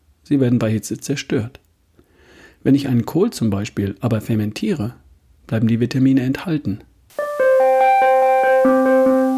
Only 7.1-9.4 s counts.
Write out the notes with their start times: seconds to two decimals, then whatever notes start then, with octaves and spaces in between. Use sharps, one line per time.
7.19 D5
7.40 C5
7.60 G5
7.81 G5
8.02 C5
8.22 G5
8.44 C5
8.65 C4
8.86 C5
9.06 C4